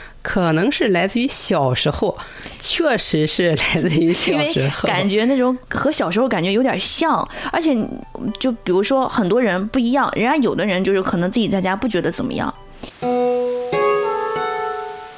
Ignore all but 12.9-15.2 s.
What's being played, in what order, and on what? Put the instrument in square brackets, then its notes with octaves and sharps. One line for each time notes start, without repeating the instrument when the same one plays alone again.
[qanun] B3
G#4 C#5
[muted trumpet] A4
[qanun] F#5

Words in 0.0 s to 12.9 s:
可能是来自于小时候，确实是来自于小时候。感觉那种和小时候感觉有点像，而且就比如说很多人不一样，人家有的人就是可能自己在家不觉得怎么样，